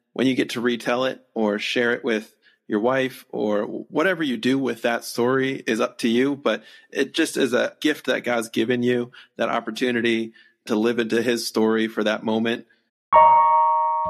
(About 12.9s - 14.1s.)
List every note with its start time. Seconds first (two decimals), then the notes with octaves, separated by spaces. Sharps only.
13.13 D#5 A#5 C#6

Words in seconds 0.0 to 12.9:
when you get to retell it or share it with your wife or whatever you do with that story is up to you. But it just is a gift that God's given you that opportunity to live into his story for that moment.